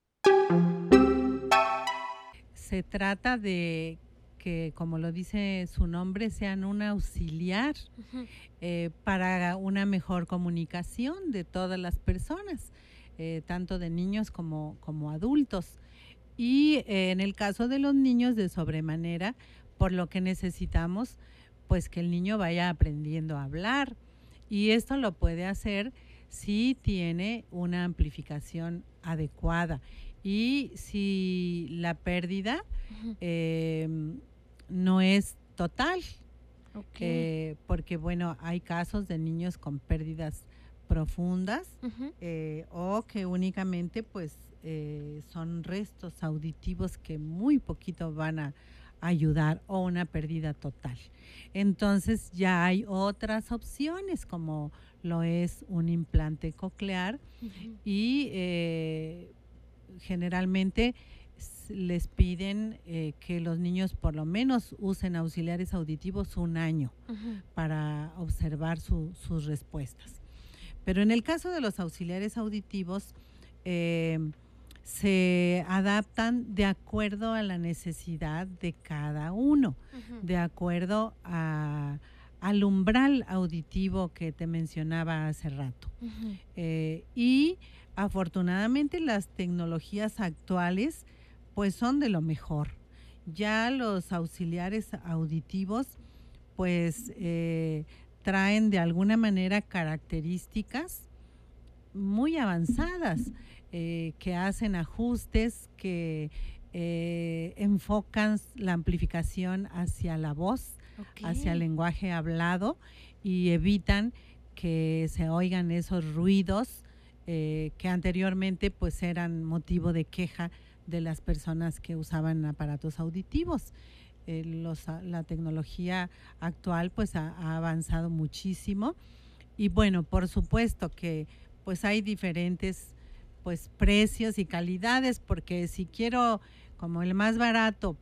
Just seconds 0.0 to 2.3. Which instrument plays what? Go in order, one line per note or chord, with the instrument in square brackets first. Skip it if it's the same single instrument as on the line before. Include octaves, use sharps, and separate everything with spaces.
[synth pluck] G4 G#5
F3
C#2 C4 G4 E6
E5 G5 A5 C#6 E6 D#7
B5